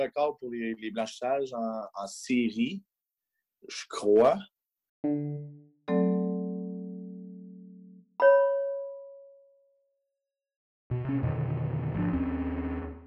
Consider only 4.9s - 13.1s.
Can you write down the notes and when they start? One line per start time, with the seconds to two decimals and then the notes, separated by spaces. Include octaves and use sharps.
5.04 D3
5.88 F#3 A3 C4 A4 D5
8.20 C#5 B5
10.91 B2
11.05 C3 C#4
11.23 F2 B2 D3 D#3
11.94 G#1 F3 D4
12.13 D#2 C4 C#4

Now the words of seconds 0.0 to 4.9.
record pour les, blanchissages en, en, série, je crois.